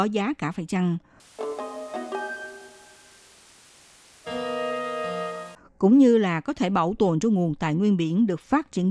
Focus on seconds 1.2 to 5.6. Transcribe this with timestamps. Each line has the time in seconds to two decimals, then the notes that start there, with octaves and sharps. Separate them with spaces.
1.39 D3 E3 E4 A4
1.59 C4 D#5 G#5
1.94 B3 E4 F#4
2.12 G4 G#5 G6
4.27 D#2 D#3 A#3 B3 D#5
4.72 A#3
5.04 F3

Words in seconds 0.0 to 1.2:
giá cả phải chăng?